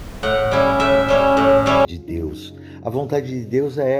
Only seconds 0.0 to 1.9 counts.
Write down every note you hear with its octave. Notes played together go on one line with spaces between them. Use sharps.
A2 F#5
G3 C#4 E4
A2 E5
G3 C#4 E4
A2
G3 C#4 E4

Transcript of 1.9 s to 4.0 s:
de Deus. A vontade de Deus é